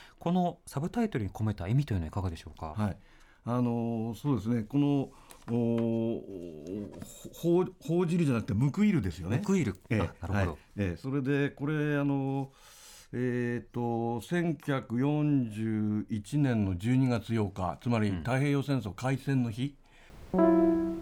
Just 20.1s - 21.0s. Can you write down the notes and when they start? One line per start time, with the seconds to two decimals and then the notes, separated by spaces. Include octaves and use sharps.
20.34 F#3
20.39 E4
20.43 F4